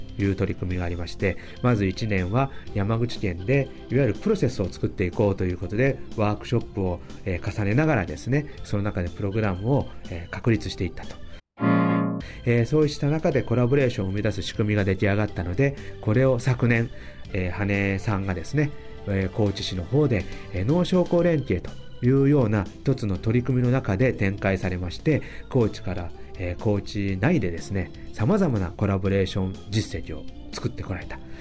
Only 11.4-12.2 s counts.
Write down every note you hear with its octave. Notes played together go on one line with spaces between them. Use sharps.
A#2 F3 G#3 C#4 F4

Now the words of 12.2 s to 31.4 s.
え、そうした中でコラボレーションを生み出す仕組みが出来上がったので、これを昨年、えー、羽さんがですね、えー、高知市の方で、えー、農商工連携というような一つの取り組みの中で展開されまして、高知から、えー、高知内でですね、様々なコラボレーション実績を作ってこられた。